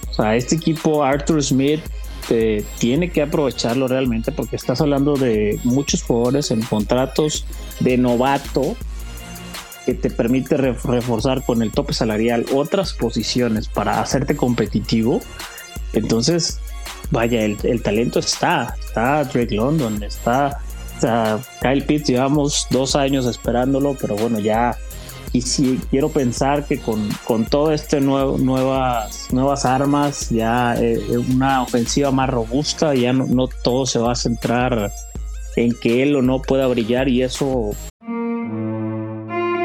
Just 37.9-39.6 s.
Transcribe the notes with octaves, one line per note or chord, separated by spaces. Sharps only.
A#3
A2
F4